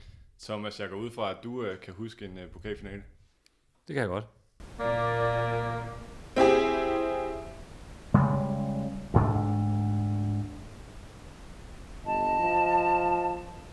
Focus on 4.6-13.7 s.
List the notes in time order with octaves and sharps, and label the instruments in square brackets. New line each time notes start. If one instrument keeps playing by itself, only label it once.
[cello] A#2 [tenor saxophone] A#3 [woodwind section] D5
[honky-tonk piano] C4 E4 G4 G#4
[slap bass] C#3 G3 G#3
D2 G#2 D4
[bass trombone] G1 [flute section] D#5 A5
[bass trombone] F3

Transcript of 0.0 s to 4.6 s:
Thomas, jeg går ud fra, at du øh, kan huske en øh, pokalfinale. Det kan jeg godt.